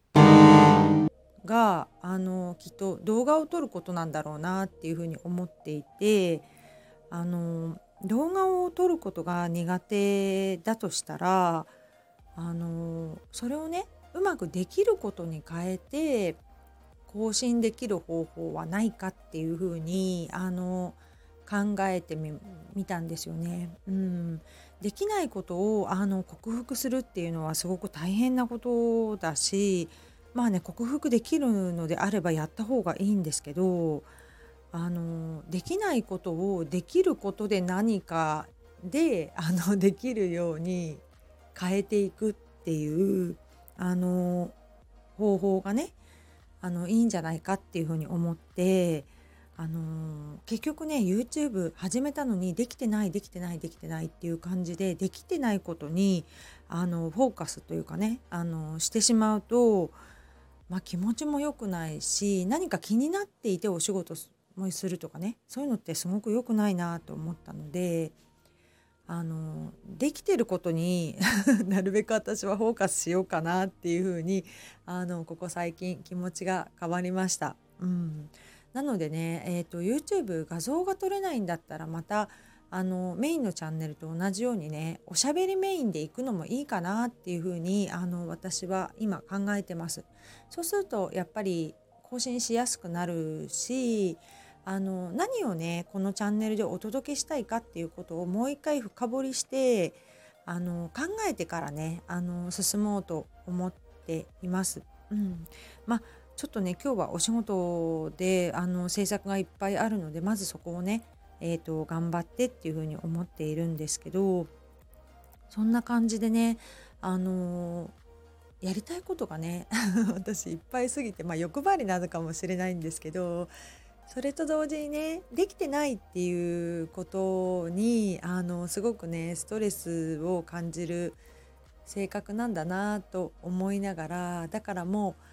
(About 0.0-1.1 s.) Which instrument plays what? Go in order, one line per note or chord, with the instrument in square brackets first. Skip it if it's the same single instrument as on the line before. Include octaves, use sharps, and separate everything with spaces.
[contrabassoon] G2 [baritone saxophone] D3 [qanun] D#3 [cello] G#3 D#4